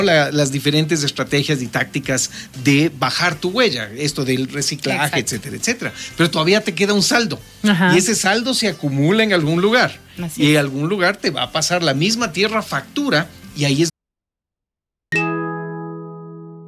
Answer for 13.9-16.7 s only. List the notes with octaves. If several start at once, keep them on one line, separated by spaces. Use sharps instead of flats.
E3 E4 G#4 A#6 E7